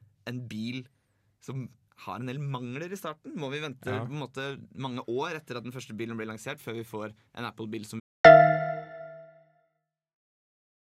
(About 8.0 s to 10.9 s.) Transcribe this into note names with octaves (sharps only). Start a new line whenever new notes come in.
D#3 E5 F5 F6 A6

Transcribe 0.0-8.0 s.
en bil som har en del mangler i starten? Må vi vente Ja. på en måte mange år etter at den første bilen blir lansert, før vi får en Apple-bil som